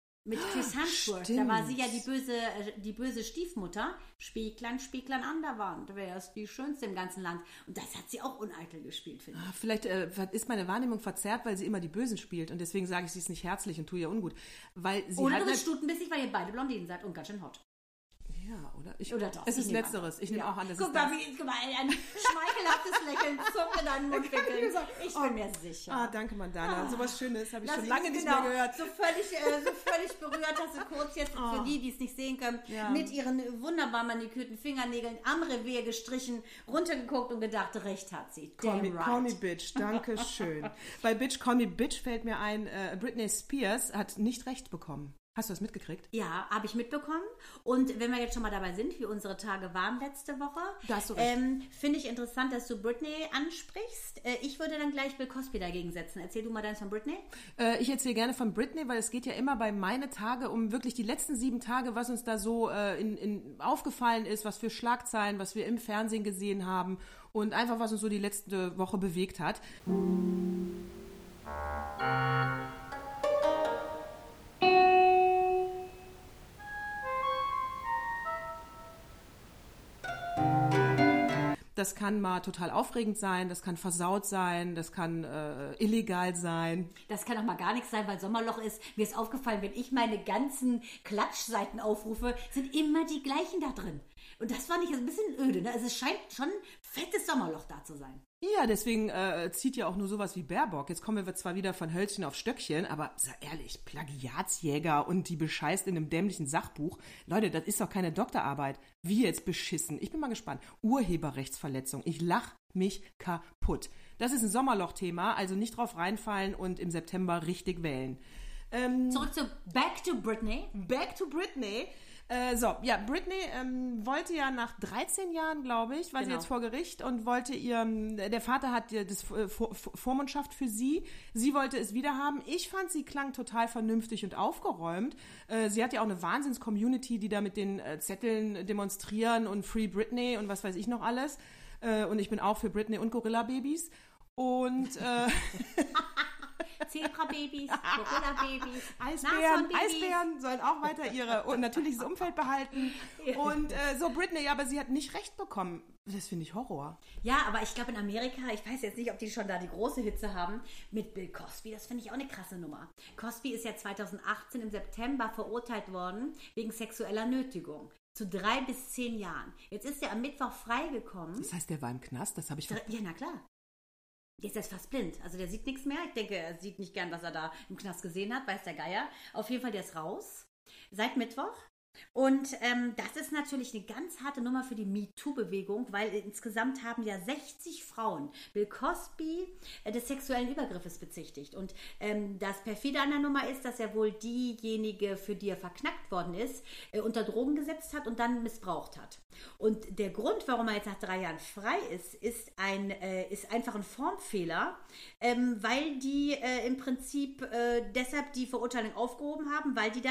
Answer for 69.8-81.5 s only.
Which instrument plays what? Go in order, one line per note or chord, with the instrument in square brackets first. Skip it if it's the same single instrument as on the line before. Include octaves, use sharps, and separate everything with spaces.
[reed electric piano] F#3 A3 F4 G4
[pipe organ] D2
C3 C4 A#4 C#6 F6 F#6
[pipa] C#4
C#5 D5
C#3 D#4
A#3
[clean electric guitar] F#4
[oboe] G#5
C5
C#6
C6
A#5
E5
[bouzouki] F5 F#5
[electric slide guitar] C3 [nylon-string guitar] D#3
[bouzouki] G3 A#3 B4
[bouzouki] B3 [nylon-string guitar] D4 [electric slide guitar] F5
[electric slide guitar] D3 [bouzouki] F3 D#5 E5